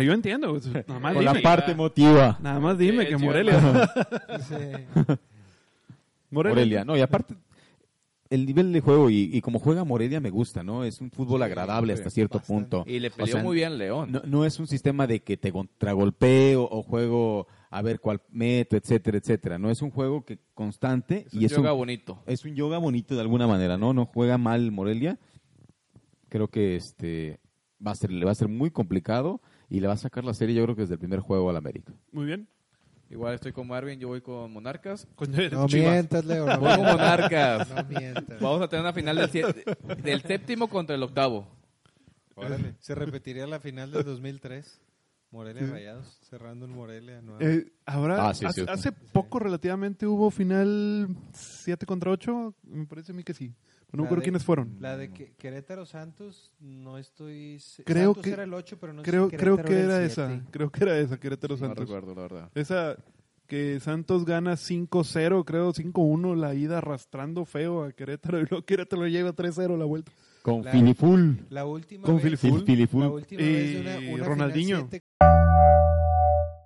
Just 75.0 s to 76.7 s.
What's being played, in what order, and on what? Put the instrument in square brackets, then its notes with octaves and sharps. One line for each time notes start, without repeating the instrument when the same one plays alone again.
[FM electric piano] E2 D5 F#5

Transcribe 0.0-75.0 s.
Yo entiendo. pues, nada más con dime. la parte emotiva. Nada más dime que sí, Morelia. Sí. Morelia. Morelia, no, y aparte el nivel de juego y, y como juega Morelia me gusta, ¿no? Es un fútbol agradable hasta cierto bastante. punto. Y le O peleó sea, muy bien León. No, no es un sistema de que te contragolpeo o juego a ver cuál meto, etcétera, etcétera. No es un juego que constante Es un y es yoga un, bonito. es un yoga bonito de alguna manera, ¿no? No juega mal Morelia. Creo que este va a ser le va a ser muy complicado y le va a sacar la serie yo creo que desde el primer juego al América. Muy bien. Igual estoy con Marvin, yo voy con Monarcas. No Chivas. mientas, Leo. No Voy con. Monarcas. No mientas. Vamos a tener una final del, siete- del séptimo contra el octavo. Órale. Se repetiría la final del 2003. Morelia Rayados, cerrando en Morelia. Eh, habrá, Ah, sí, hace, hace poco relativamente hubo final 7 contra 8. Me parece a mí que sí. No me La acuerdo de- quiénes fueron. La de que- Querétaro Santos, no estoy. Creo Santos que era el 8, pero no creo, sé creo que era 7. esa. Creo que era esa, Querétaro No Santos. recuerdo, la verdad. Esa que Santos gana 5-0, creo 5-1 la ida arrastrando feo a Querétaro y luego Querétaro lo lleva 3-0 la vuelta. Con La- Filiful. La última Con vez, Filiful. Filiful. La última Y vez de una, una Ronaldinho. final 7